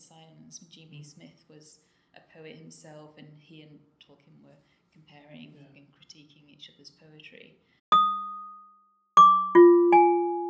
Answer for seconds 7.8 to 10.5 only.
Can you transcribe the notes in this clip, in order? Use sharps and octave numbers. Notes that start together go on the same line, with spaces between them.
D#6
D6
F4
G#5